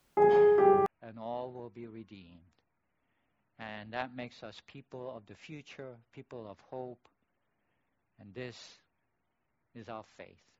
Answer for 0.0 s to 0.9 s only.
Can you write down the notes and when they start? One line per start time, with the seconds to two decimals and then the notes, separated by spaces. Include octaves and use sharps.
0.17 G#4
0.58 G4